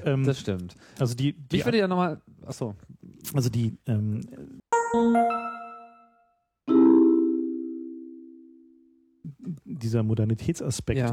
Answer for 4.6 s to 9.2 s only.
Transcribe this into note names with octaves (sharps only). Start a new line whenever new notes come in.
A#4
A#3
F5
E6
C4 D#4 E4 G4 G#4